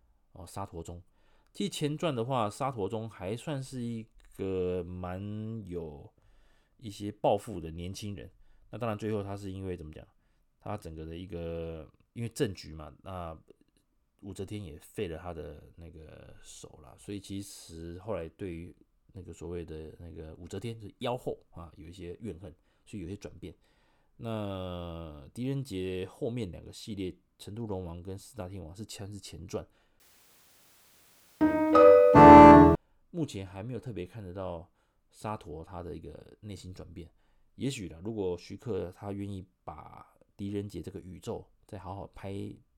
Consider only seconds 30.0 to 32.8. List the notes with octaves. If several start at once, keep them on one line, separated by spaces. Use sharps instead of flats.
D#4
B4 D5 D#6
E1 D3 A3 D4 E4 E5